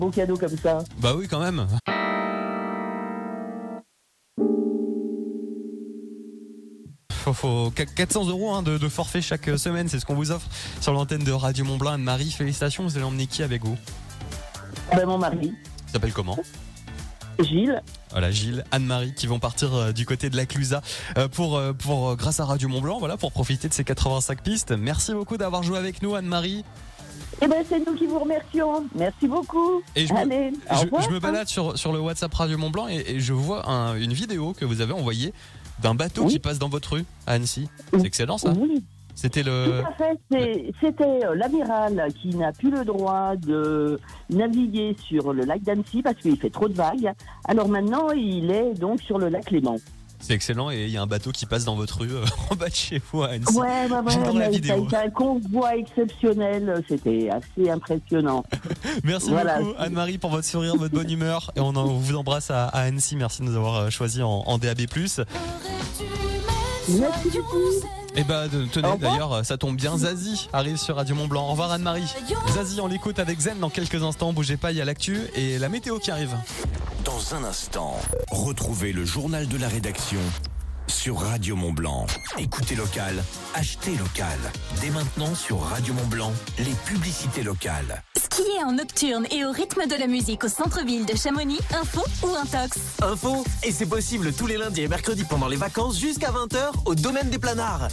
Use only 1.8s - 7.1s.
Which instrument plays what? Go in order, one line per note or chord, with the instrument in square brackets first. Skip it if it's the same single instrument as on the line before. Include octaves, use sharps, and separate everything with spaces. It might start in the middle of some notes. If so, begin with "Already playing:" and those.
[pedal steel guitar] G3 A3 A#3 D#4 E4
[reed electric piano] A3 A#3 D4 G4 G#4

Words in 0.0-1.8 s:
beaux cadeaux comme ça. Bah oui, quand même.